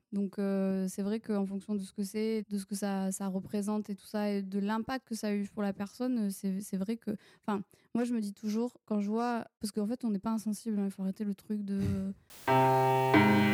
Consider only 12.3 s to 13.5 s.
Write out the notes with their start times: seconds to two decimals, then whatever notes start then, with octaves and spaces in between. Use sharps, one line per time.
12.48 C3
13.14 G#2